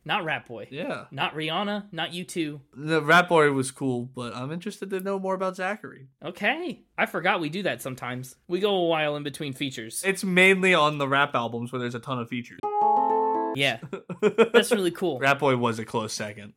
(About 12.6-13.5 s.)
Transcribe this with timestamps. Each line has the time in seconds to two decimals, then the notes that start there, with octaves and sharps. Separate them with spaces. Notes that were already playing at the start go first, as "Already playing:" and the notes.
12.63 G#4
12.81 A3
12.96 C4
13.10 A4
13.34 E4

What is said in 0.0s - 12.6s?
Not Rat Boy. Yeah. Not Rihanna, not you two. The Rat Boy was cool, but I'm interested to know more about Zacari. Okay. I forgot we do that sometimes. We go a while in between features. It's mainly on the rap albums where there's a ton of features.